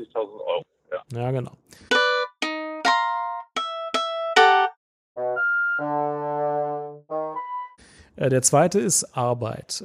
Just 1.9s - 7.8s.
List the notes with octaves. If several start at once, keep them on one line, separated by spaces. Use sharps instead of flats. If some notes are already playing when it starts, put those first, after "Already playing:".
B4 D5
D#4
F5 A#5 C6
E5
E5
G4 A4 F#5 A#5
B2
F6
D3
D#3
B5